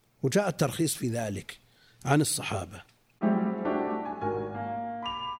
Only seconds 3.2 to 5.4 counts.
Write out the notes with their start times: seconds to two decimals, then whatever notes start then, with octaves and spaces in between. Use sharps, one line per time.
3.21 F#3 G3 C4 E4 G4 G#4
3.65 A3 D4 E4 F#4 G4
4.05 G#5
4.21 G#1 F#4 A#4 G#5
4.54 A#3
5.02 B5 D6 F7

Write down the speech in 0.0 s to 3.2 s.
وجاء الترخيص في ذلك عن الصحابة.